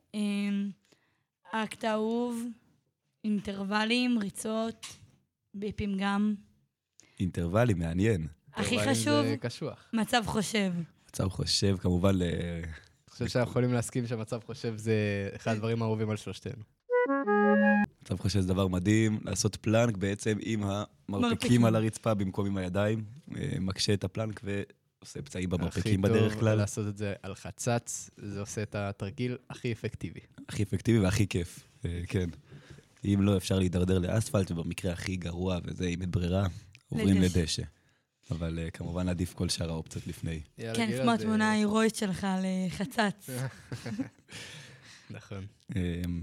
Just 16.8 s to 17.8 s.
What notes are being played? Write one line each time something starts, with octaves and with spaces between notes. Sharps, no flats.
B4
C#4
G#3 G#4
C#5
G#5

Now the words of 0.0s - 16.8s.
אמ, האקט האהוב, אינטרוולים, ריצות, ביפים גם. אינטרוולים, מעניין. הכי חשוב. מצב חושב. מצב חושב כמובן, ל- אני חושב שאנחנו יכולים להסכים שמצב חושב זה אחד הדברים האהובים על שלושתנו.